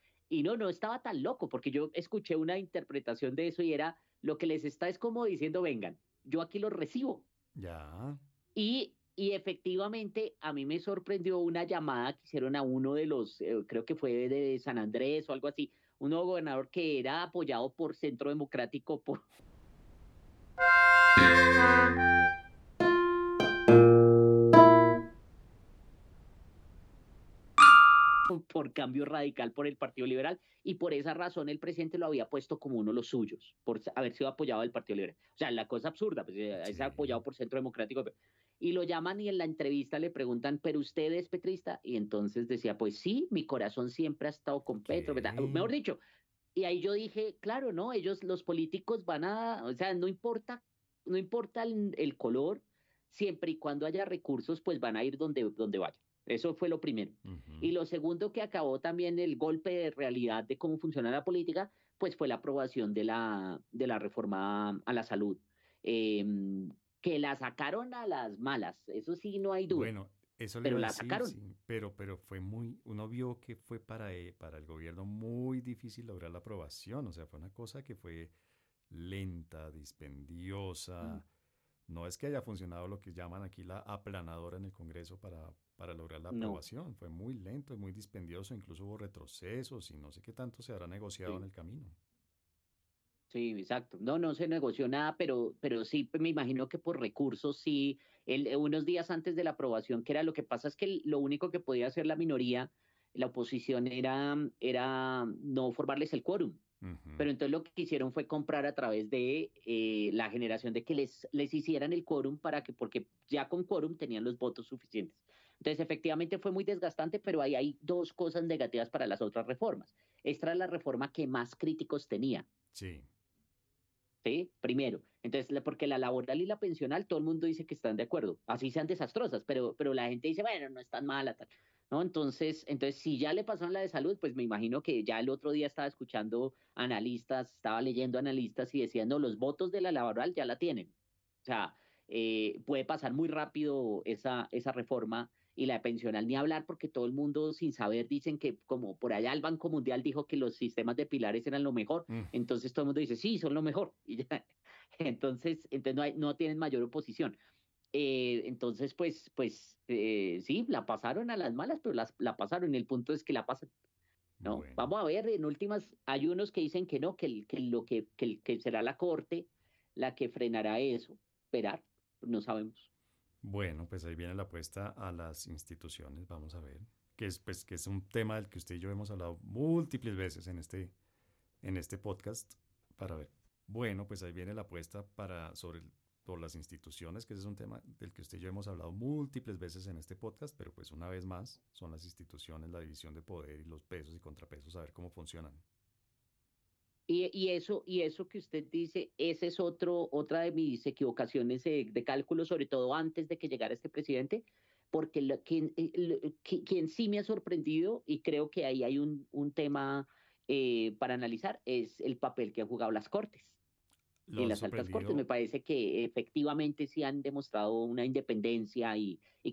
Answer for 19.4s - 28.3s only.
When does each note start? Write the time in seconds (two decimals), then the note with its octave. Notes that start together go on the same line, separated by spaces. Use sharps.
20.60 C5 F5
21.17 F2
21.57 B3
21.98 G5
22.80 F4
23.40 G5
23.68 A#2
24.53 E4
27.58 D6 D#6 F6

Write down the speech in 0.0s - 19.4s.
Y no, no estaba tan loco, porque yo escuché una interpretación de eso y era lo que les está es como diciendo, vengan, yo aquí los recibo. Ya. Y, y efectivamente a mí me sorprendió una llamada que hicieron a uno de los, eh, creo que fue de San Andrés o algo así, un nuevo gobernador que era apoyado por Centro Democrático, por,